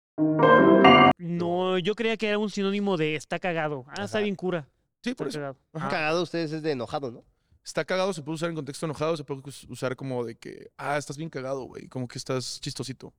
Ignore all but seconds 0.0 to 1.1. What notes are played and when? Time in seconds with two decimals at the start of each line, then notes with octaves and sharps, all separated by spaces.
0.18 D#3
0.39 A#3 C5
0.58 G3 C4 E4
0.84 G1 C4 F#5 D6 C7 F7